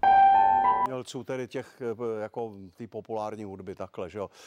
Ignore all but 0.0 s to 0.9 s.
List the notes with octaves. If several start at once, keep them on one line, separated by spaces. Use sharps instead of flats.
G5
A5
B5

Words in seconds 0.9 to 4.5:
umělců tedy těch, eh, jako ty populární hudby, takhle, že jo.